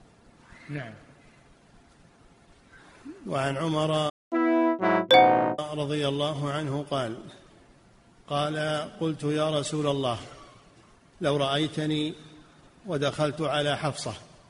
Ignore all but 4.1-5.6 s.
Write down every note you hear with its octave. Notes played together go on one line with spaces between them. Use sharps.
B3 E4
G#2 F#3 E4
A1 B2 D#4 C5 F#5